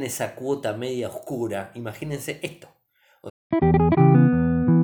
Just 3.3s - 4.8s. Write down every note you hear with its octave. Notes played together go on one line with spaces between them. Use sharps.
E4
E2 G4
G4
G#4
E4
C#3 E3 G4
B3
E2
E3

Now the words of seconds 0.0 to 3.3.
esa cuota media oscura, imagínense esto. O